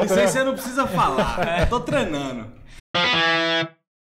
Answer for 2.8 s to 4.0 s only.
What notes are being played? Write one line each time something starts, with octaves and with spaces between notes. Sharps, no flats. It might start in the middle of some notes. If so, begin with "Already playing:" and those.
F3
B3
E3